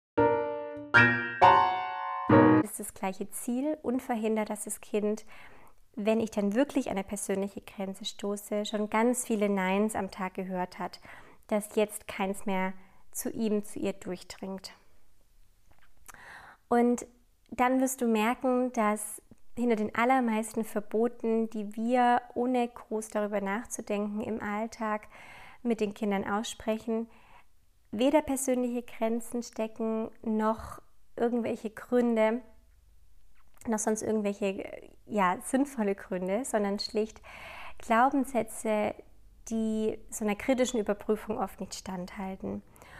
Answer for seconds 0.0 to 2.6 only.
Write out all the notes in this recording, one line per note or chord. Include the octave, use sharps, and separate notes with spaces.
D4 A#4
F6 G6 G#6 A#6 D7 E7
C#5 F#5 A5 A#5 C6
G#2 B2 A#4 C#5